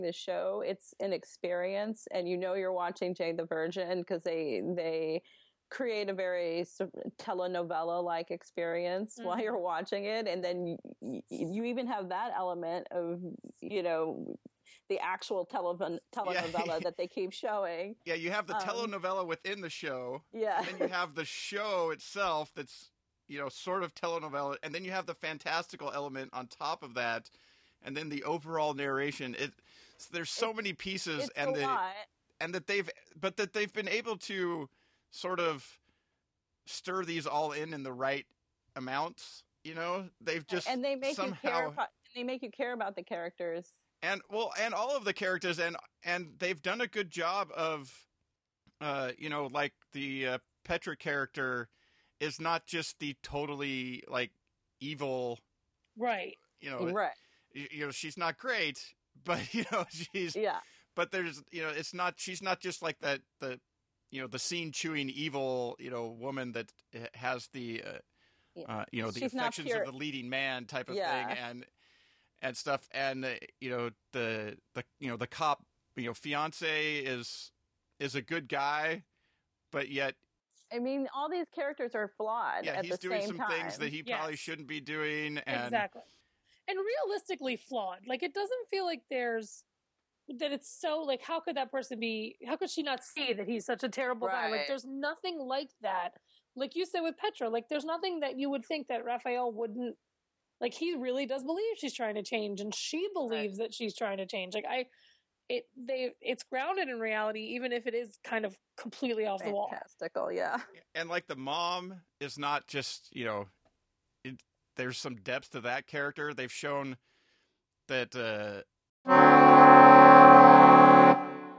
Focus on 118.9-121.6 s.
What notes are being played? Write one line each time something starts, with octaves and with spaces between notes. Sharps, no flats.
D2 F#3 C4